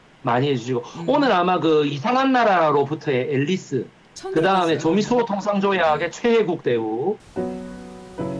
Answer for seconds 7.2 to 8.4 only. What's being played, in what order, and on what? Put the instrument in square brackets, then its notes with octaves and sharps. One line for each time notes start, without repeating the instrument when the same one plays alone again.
[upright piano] F#3 B3 F#4 C#5
C#3 F#3 E4 B4